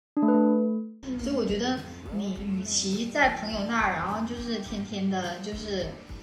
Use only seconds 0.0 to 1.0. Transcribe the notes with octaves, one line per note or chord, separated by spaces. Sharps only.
D4
A3
B4
A3